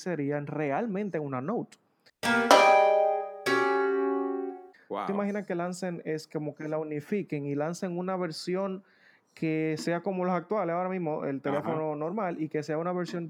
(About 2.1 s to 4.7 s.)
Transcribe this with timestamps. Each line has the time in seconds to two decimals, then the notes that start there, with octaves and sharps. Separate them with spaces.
2.23 A#3 B3 G4
2.51 G3 G#4 D#5 G5
3.46 C#4 F#4 G4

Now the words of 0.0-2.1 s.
serían realmente una Note.